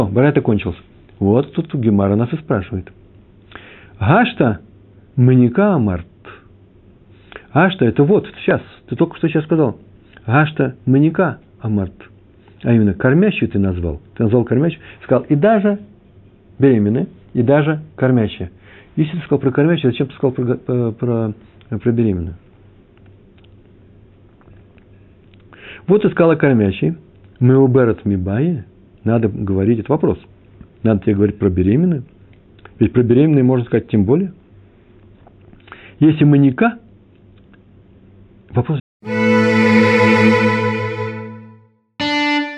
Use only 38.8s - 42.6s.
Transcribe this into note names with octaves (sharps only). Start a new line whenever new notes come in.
A2 A4 B4
D4